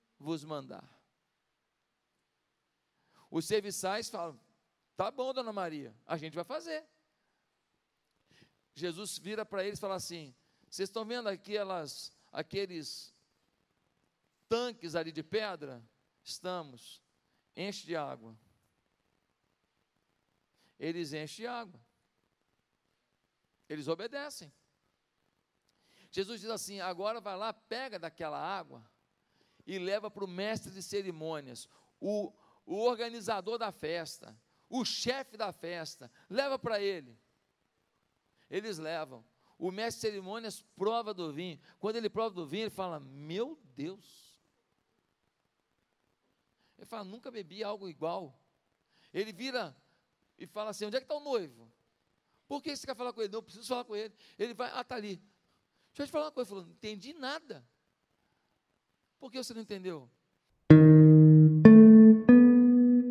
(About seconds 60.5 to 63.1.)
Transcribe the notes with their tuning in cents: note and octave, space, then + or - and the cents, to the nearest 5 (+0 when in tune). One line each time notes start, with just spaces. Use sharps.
D#3 +0
A3 +0
B3 -15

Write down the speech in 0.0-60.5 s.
vos mandar. Os serviçais falam: tá bom, dona Maria, a gente vai fazer. Jesus vira para eles e fala assim: vocês estão vendo aquelas, aqueles tanques ali de pedra? Estamos. Enche de água. Eles enchem de água. Eles obedecem. Jesus diz assim: agora vai lá, pega daquela água e leva para o mestre de cerimônias, o, o organizador da festa, o chefe da festa, leva para ele. Eles levam. O mestre de cerimônias prova do vinho. Quando ele prova do vinho, ele fala: Meu Deus. Ele fala: Nunca bebi algo igual. Ele vira e fala assim: Onde é que está o noivo? Por que você quer falar com ele? Não, preciso falar com ele. Ele vai, ah, está ali. Deixa eu te falar uma coisa. Falou, não entendi nada. Por que você não entendeu?